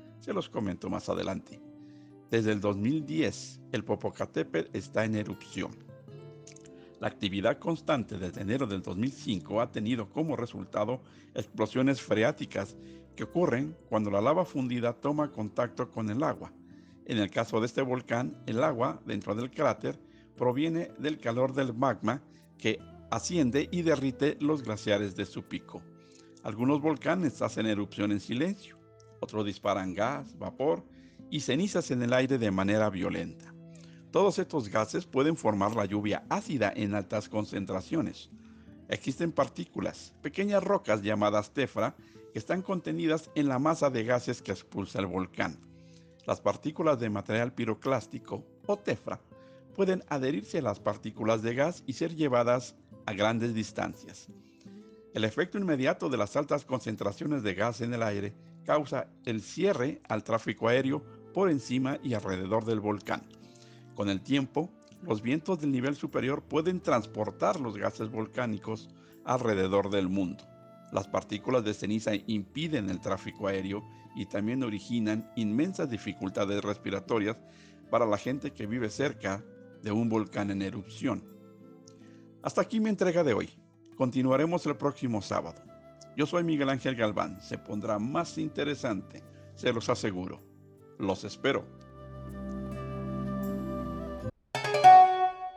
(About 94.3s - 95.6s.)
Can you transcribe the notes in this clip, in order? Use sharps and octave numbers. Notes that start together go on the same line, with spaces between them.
A4
G#4
D5
F#4